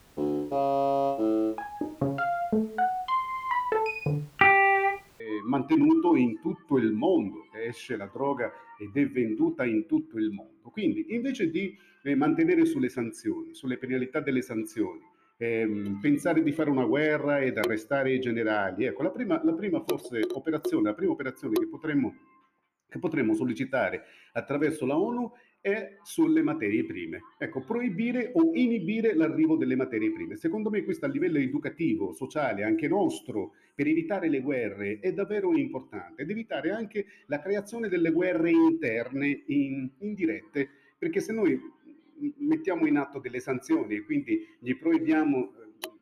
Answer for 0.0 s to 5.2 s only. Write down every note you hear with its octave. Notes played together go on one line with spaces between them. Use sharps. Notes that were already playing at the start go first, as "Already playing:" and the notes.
D2
C#3
A2
G#5
D#4
C#3
F5
A3
F#5
C6
B5
A4
D#7
D3
G4